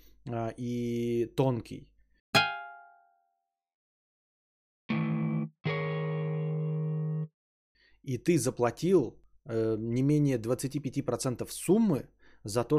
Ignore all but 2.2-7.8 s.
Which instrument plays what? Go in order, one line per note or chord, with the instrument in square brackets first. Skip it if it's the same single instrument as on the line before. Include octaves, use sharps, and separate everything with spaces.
[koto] F5 G5 G#5
[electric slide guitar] D#3 E3 A3
D#3 G#4 A#4 C#5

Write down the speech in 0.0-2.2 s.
а, и тонкий,